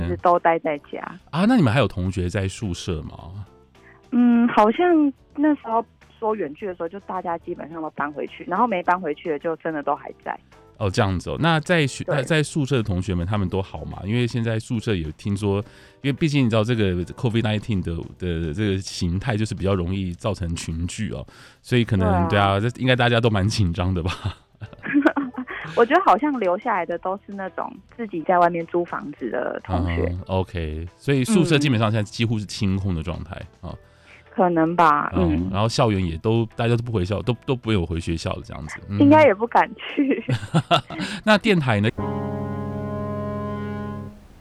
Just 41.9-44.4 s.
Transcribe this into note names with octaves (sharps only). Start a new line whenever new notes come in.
G2 C#3 G#3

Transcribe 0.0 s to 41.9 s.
一直都待在家啊？那你们还有同学在宿舍吗？嗯，好像那时候。说远距的时候，就大家基本上都搬回去，然后没搬回去的就真的都还在。哦，这样子哦。那在学在宿舍的同学们，他们都好吗？因为现在宿舍有听说，因为毕竟你知道这个 COVID nineteen 的的这个形态，就是比较容易造成群聚哦，所以可能对啊，这应该大家都蛮紧张的吧？我觉得好像留下来的都是那种自己在外面租房子的同学。嗯、OK，所以宿舍基本上现在几乎是清空的状态啊。嗯可能吧，嗯，嗯，然后校园也都大家都不回校，都都不有回学校的这样子，嗯、应该也不敢去。那电台呢？